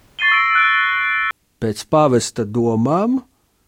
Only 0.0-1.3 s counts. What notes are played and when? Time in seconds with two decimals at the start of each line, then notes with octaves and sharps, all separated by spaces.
0.19 C#6 A6 C7 D#7 G7
0.31 E6 A#6 D7
0.55 F#6 D7